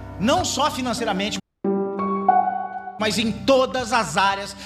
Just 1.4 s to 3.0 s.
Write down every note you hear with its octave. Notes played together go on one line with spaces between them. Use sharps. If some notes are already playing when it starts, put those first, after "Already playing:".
G3
C#6
F#5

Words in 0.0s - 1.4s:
não só financeiramente,